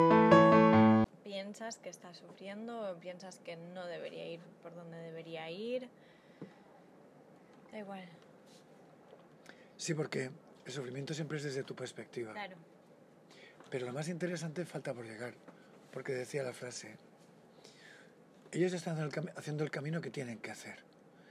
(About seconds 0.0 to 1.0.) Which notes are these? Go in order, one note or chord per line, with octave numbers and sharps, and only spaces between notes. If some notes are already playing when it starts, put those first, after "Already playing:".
Already playing: E3 B4
A3
E3 C#5
A3
A2